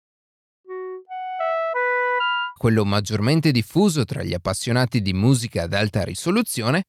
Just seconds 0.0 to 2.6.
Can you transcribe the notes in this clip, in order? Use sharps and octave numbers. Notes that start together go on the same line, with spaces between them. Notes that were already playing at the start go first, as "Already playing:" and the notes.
F#4
F#5
E5
B4 B5
F6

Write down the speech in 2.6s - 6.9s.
quello maggiormente diffuso tra gli appassionati di musica ad alta risoluzione,